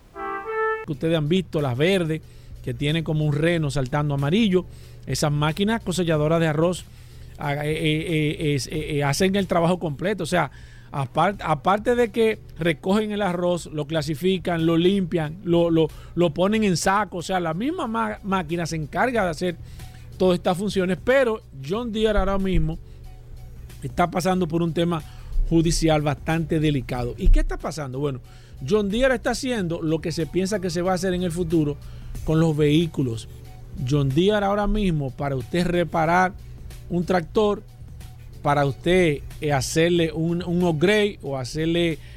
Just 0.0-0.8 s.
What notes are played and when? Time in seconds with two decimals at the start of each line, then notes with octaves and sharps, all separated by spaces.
0.15 A3 E4 G4
0.46 A4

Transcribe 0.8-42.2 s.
que ustedes han visto, las verdes, que tienen como un reno saltando amarillo, esas máquinas cosechadoras de arroz eh, eh, eh, hacen el trabajo completo. O sea, aparte, de que recogen el arroz, lo clasifican, lo limpian, lo, lo, ponen en saco. O sea, la misma máquina se encarga de hacer todas estas funciones. Pero John Deere ahora mismo está pasando por un tema judicial bastante delicado. ¿Y qué está pasando? Bueno, John Deere está haciendo lo que se piensa que se va a hacer en el futuro con los vehículos. John Deere ahora mismo, para usted reparar un tractor para usted eh, hacerle un, upgrade o hacerle